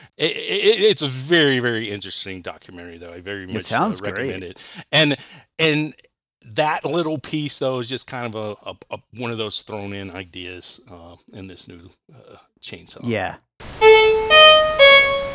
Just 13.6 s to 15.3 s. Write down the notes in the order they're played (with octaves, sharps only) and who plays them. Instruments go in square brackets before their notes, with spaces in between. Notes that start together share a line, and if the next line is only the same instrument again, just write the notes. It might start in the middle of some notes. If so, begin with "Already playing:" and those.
[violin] A4
D#5
C#5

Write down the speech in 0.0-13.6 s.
It, it, it's a very very interesting documentary though. I very much uh, sounds recommend great. it. And and that little piece though is just kind of a, a, a one of those thrown in ideas uh in this new uh, chainsaw Yeah.